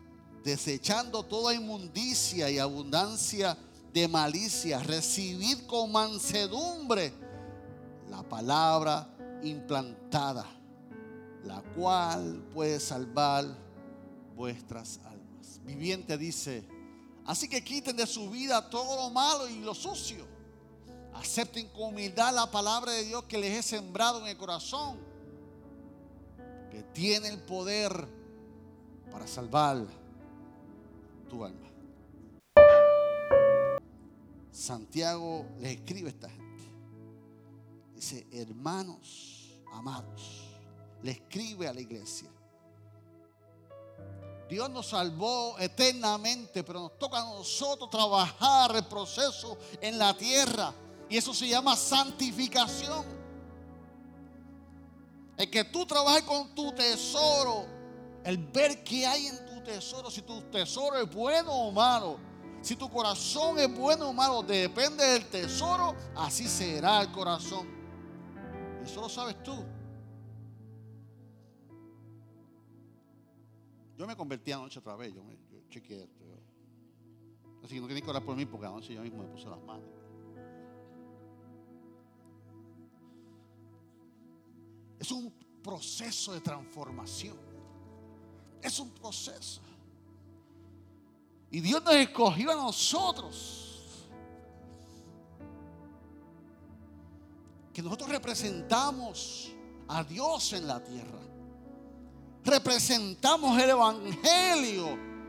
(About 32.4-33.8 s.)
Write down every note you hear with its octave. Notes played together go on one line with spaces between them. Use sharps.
D5
C#5